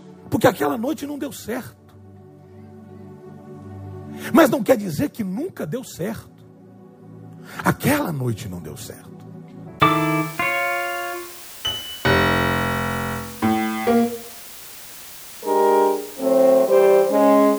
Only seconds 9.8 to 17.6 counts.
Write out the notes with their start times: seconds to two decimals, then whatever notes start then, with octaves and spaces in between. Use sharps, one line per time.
9.82 D#3 E4 A4 D6
10.39 F4 C#5
11.65 F#7
12.05 F1
13.42 A2
13.87 A#3
15.44 G#3 D4 G4 G#4 A#4
16.18 A2 F#3 A3 C4
16.67 E3 G3 G4 C5 D5
17.11 G#3 C#4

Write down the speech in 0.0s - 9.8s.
porque aquela noite não deu certo. Mas não quer dizer que nunca deu certo. Aquela noite não deu certo.